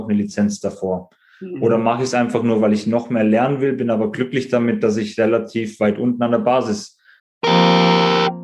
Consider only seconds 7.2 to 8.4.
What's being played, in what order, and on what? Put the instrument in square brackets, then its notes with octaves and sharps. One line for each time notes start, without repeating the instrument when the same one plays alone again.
[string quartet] F3 A#3 C4 [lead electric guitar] G4 A#4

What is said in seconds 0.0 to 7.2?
auch eine Lizenz davor? Mhm. Oder mache ich es einfach nur, weil ich noch mehr lernen will, bin aber glücklich damit, dass ich relativ weit unten an der Basis